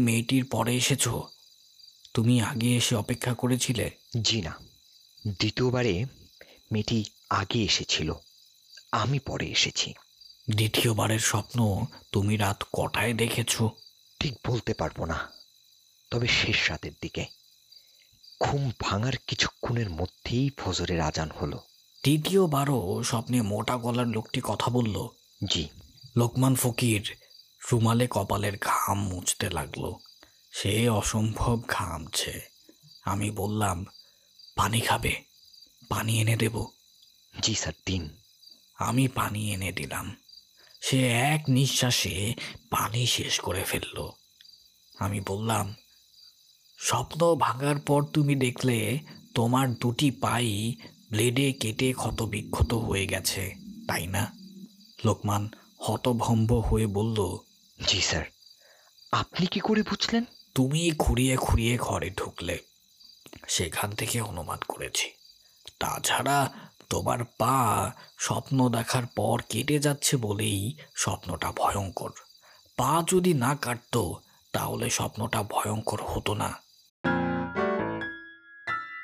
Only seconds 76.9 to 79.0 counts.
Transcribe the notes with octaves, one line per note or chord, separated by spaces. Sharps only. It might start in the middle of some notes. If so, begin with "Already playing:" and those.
F2 A#2 C4 F6 G#6
G3 A3 F#4 D5
A1 A4
G#6
E6 F6 A6 B6